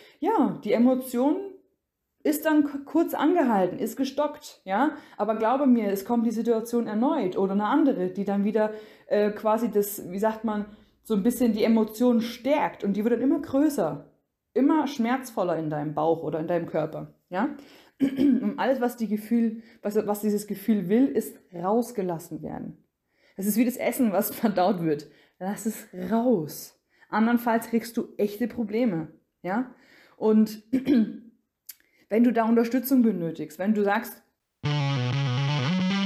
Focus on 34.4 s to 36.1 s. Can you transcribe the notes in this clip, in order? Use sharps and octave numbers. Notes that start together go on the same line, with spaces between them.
D3
C#3
B2
C#3
B2
C#3
D3
B2
F#3
F#3
G3